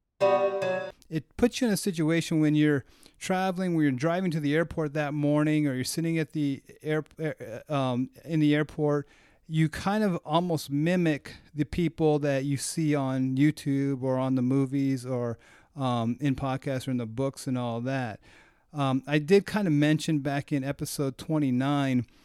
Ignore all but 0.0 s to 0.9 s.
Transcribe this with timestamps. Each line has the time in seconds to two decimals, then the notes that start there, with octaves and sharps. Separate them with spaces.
0.21 G3 B3 F#4
0.62 F#3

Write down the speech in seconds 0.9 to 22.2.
it puts you in a situation when you're traveling, when you're driving to the airport that morning, or you're sitting at the air um, in the airport. You kind of almost mimic the people that you see on YouTube or on the movies or um, in podcasts or in the books and all that. Um, I did kind of mention back in episode 29